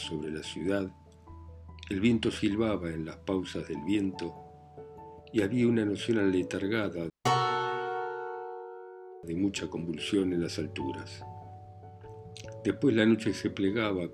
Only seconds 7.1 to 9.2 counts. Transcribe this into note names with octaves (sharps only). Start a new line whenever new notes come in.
F#4 A4 A#4